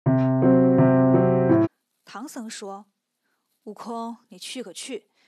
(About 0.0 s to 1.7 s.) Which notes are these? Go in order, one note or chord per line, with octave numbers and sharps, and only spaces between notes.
C3
F#3 C4
C3
F#3 C4
A2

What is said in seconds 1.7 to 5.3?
唐僧说：“悟空，你去可去，